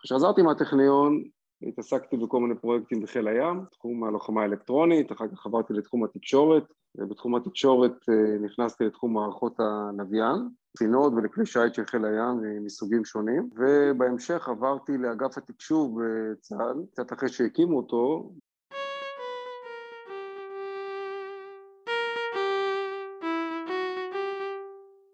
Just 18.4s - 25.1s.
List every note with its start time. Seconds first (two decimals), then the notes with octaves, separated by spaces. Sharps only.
18.73 C#5
19.18 B4
19.63 A#4
20.08 G4
20.53 G4
21.88 A#4
22.33 G4
23.23 E4
23.68 F#4
24.13 G4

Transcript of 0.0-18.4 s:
כשחזרתי מהטכניון התעסקתי בכל מיני פרויקטים בחיל הים, תחום הלוחמה האלקטרונית, אחר כך עברתי לתחום התקשורת, ובתחום התקשורת נכנסתי לתחום מערכות הלוויין, ספינות ולכלי שיט של חיל הים מסוגים שונים. ובהמשך עברתי לאגף התקשוב בצה"ל קצת אחרי שהקימו אותו